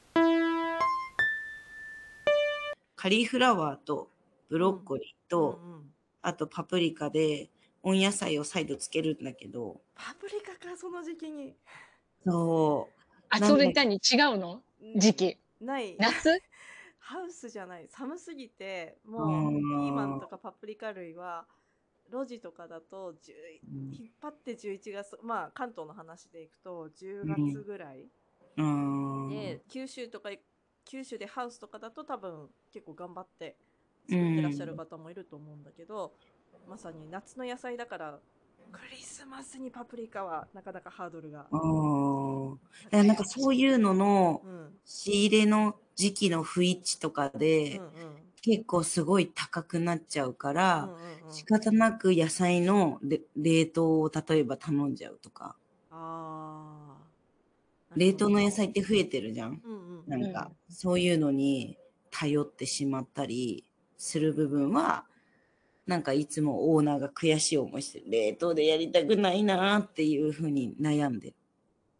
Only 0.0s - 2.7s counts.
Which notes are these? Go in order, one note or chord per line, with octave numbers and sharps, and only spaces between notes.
E4
C6
A6
D5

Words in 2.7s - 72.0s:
カリフラワーとブロッコリーと、うんうんあとパプリカで温野菜を再度つけるんだけど、パプリカか、その時期に。そう、あ、なんでそれ何違うの？時期。ない。夏？ハウスじゃない。寒すぎてもううん。ピーマンとかパプリカ類は 路地とかだと10 うん。引っ張って11月まあ関東の話でいくと10月ぐらい、うん。で九州とか九州でハウスとかだと多分結構頑張って作ってらっしゃる方もいると思うんだけど、まさに夏の野菜だからクリスマスにパプリカはなかなかハードルが。うん。だからなんかそういうのの仕入れの時期の不一致とかで、うん結構すごい高くなっちゃうから、仕方なく野菜のれ冷凍を例えば頼んじゃうとか。ああ冷凍の野菜って増えてるじゃん。なんか、そういうのに頼ってしまったりする部分は、なんかいつもオーナーが悔しい思いして、冷凍でやりたくないなーっていうふうに悩んで。